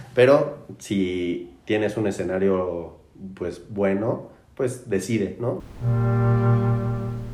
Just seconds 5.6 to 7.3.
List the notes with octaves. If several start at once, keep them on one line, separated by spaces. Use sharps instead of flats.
A#2 G3